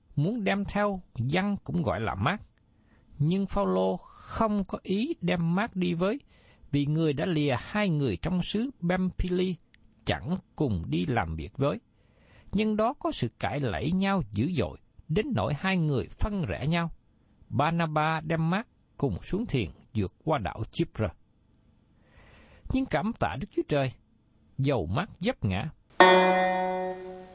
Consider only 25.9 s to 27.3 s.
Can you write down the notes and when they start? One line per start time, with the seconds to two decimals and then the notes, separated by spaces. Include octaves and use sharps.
26.00 F#3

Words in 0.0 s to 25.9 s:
muốn đem theo dân cũng gọi là mát, nhưng Phaolô không có ý đem mát đi với, vì người đã lìa hai người trong xứ Pamphylia chẳng cùng đi làm việc với. Nhưng đó có sự cãi lẫy nhau dữ dội, đến nỗi hai người phân rẽ nhau. Banaba đem mát cùng xuống thiền vượt qua đảo Chipra. Nhưng cảm tạ Đức Chúa Trời, dầu mắt dấp ngã,